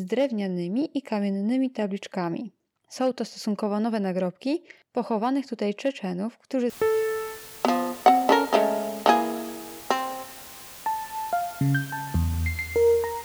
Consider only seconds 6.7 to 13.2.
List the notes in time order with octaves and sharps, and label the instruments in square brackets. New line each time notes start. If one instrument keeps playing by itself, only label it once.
[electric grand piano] A4
[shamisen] F3 B3
C4 F#5
C#4 A4 A#4
G#3 A3 C#4
E3 A#3 G#4
C4
[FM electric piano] A5
F5
C#3
G6
A5
E2
C7
C7
A#4
A#5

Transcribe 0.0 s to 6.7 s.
drewnianymi i kamiennymi tabliczkami. Są to stosunkowo nowe nagrobki pochowanych tutaj Czeczenów, którzy